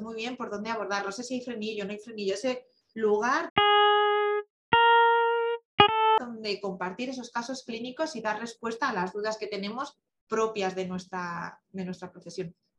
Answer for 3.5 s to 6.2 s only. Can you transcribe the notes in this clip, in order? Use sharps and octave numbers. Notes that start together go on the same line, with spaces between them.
G#4
A#4
G#4
A4